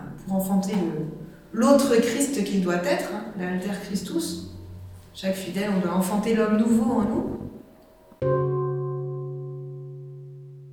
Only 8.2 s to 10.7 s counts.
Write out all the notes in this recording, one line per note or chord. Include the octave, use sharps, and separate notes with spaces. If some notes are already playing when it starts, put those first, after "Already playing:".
C#3 F#4 G4 C5